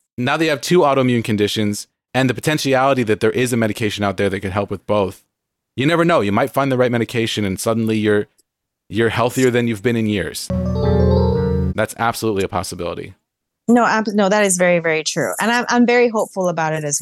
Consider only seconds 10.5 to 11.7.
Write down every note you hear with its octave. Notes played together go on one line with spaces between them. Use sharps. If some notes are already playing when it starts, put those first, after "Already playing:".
Already playing: E2 B2 F#3 C#5
D5
A4
E2 B2 F#3 G#4
C5
A4
A#4
E2 C#3 F#3 A#4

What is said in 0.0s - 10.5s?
now that you have two autoimmune conditions and the potentiality that there is a medication out there that could help with both. You never know. You might find the right medication and suddenly you're you're healthier than you've been in years.